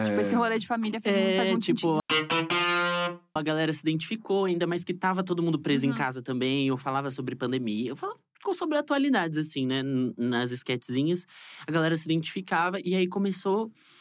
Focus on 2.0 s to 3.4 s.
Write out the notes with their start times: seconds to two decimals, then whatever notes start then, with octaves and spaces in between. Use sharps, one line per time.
2.11 D#3
2.32 E3
2.51 F3